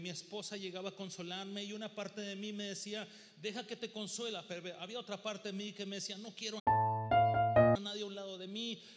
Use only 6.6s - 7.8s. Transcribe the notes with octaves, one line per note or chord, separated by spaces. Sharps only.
A2 A5
A2 F5
F5
A#2 D#5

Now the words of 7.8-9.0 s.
a nadie a un lado de mí,